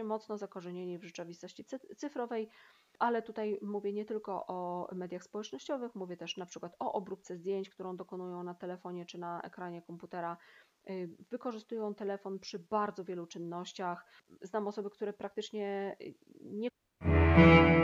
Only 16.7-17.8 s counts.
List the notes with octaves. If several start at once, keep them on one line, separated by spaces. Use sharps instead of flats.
E2 D3
E3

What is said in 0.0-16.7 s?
mocno zakorzenieni w rzeczywistości cyfrowej, ale tutaj mówię nie tylko o mediach społecznościowych, mówię też na przykład o obróbce zdjęć, którą dokonują na telefonie czy na ekranie komputera. Y, wykorzystują telefon przy bardzo wielu czynnościach. Znam osoby, które praktycznie y, nie